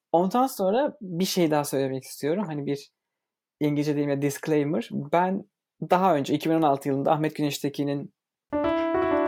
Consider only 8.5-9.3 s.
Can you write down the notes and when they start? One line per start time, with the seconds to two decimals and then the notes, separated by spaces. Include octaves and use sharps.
8.53 D4
8.64 E4
8.94 F#4
9.02 E4
9.11 D4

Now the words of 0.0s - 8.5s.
Ondan sonra bir şey daha söylemek istiyorum. Hani bir İngilizce deyimle disclaimer. Ben daha önce 2016 yılında Ahmet Güneştekin'in